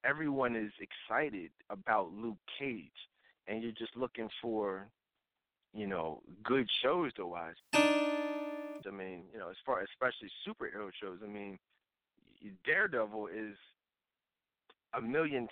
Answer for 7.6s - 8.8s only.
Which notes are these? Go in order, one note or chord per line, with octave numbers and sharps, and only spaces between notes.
D4 D#4 A5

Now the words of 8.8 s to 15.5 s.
I mean, you know, as far especially superhero shows, I mean, Daredevil is a million